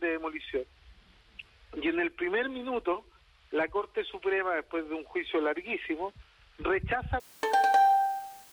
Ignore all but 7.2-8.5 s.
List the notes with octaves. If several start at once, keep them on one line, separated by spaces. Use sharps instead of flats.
A4
G5
G5
G5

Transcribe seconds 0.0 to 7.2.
de demolición. Y en el primer minuto, la Corte Suprema, después de un juicio larguísimo, rechaza